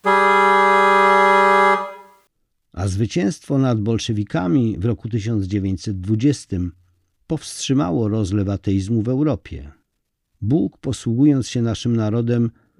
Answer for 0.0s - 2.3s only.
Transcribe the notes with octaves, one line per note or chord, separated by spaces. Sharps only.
G3 G#4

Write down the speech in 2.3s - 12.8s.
A zwycięstwo nad bolszewikami w roku 1920 powstrzymało rozlew ateizmu w Europie. Bóg, posługując się naszym narodem,